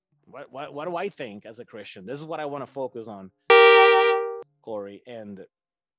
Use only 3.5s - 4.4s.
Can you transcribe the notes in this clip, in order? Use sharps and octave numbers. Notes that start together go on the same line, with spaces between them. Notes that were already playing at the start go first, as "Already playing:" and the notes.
Already playing: G4 A#4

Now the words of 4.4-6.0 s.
Corey. And